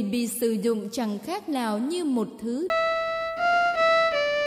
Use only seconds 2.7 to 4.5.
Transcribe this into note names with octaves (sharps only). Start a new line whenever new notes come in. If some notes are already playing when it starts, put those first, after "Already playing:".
Already playing: E5
F5
E5
D5